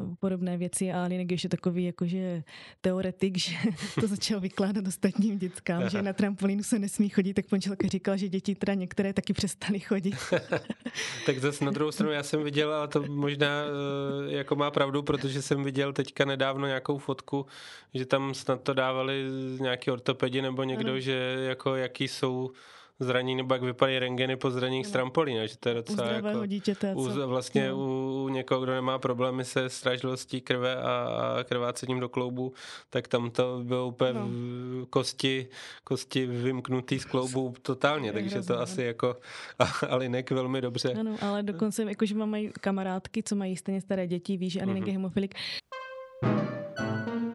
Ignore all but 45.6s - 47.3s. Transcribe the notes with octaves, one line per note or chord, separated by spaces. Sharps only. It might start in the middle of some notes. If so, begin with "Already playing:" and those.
C5
B2 D#3 E3 G3 G#3 C#4
D5
A2 C3 E5 F#6
A#3